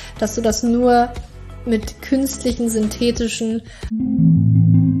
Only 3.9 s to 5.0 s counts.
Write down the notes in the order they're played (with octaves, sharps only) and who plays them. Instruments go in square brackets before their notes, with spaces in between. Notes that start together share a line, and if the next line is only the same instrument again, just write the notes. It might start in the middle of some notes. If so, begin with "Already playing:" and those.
Already playing: [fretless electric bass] A3
C4
E3
A2
C4
C4